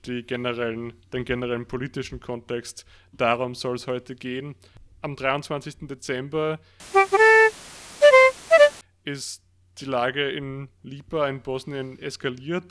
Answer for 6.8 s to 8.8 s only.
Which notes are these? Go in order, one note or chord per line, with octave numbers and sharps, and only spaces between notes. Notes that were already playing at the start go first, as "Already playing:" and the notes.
G4
G4
A4
D5
C5
E5
D5